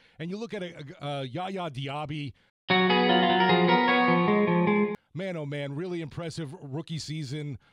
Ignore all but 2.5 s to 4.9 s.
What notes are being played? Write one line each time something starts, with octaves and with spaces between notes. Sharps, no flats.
F#3 F#4
B3 G#4
F#3 F4
F4
F#3
A#4
F3 G#4
B3 A#4
B3 C#5
F3
G#3
F3
G#3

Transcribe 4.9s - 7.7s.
man, oh man, really impressive rookie season.